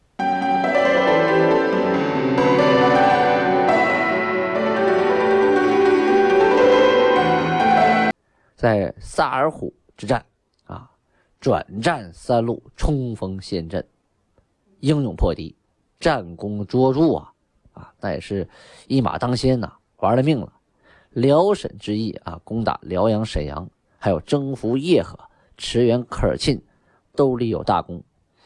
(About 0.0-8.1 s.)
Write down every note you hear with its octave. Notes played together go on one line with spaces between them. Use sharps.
F#2 G5
F#2 G5
B3 E5
D5
F#2 C5
B4
E3 A4
E3 G4
B3 A4
F#2
D2
C3
D2 B4
C3 D5
D2 F#5
G5
D2
F#5
D2
F#3
A2 E5
B1
F#3
F#3
A3 D5
A4
F#3 G4
F#4
B1 G4
B4
A3 G4
G4
D4 G4
F#4
A2
G4
D4 F#4
B3 G4
F#3 G4
A4
D4 B4
C5
B4
A2 C5
B3
E2 F#5
E2
A3 G5
F#5
E5
A3 F#5
F#5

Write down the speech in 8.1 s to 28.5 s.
在萨尔浒。之战啊，转战三路，冲锋陷阵，英勇破敌，战功卓著啊啊，那也是一马当先呐，玩了命了。辽沈之役啊，攻打辽阳、沈阳，还有征服叶赫、驰援科尔沁，都立有大功。